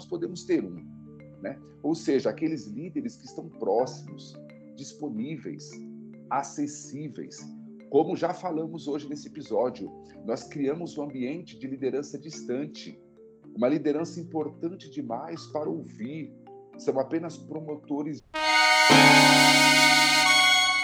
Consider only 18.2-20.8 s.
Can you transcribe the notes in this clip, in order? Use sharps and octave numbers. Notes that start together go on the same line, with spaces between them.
D#4 F#5 C7 C#7
D3 C4 G#5
C#6